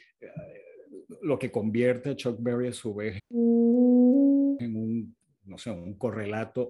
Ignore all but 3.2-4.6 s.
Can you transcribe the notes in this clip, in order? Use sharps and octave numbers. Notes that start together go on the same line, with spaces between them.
A#3
B3
C#4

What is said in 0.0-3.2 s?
eh, lo que convierte a Chuck Berry a su vez